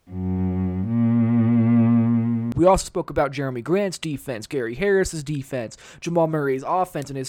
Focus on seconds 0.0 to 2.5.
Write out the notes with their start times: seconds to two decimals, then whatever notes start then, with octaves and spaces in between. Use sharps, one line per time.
0.11 F#2
0.88 A#2